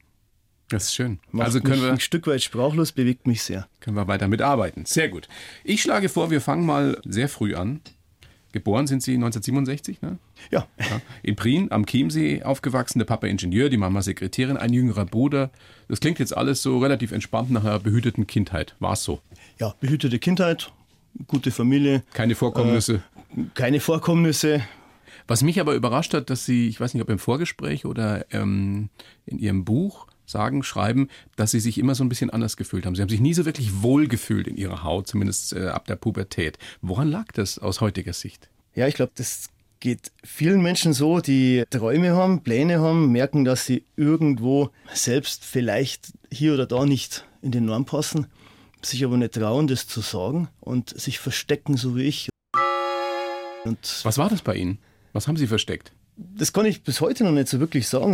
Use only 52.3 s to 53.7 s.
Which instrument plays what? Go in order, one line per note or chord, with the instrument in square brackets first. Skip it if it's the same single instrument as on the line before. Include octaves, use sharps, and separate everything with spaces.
[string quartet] F4 C#5 G#5 [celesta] D6 E6 B6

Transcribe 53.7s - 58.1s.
Und Was war das bei Ihnen? Was haben Sie versteckt? Das kann ich bis heute noch nicht so wirklich sagen.